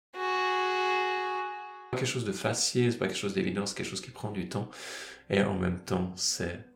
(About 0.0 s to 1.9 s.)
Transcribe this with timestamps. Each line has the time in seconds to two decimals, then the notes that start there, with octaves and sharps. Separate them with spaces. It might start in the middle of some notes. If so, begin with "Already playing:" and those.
0.17 F#4 G#4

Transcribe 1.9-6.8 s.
quelque chose de facile, c'est pas quelque chose d'évident, c'est quelque chose qui prend du temps. Et en même temps, c'est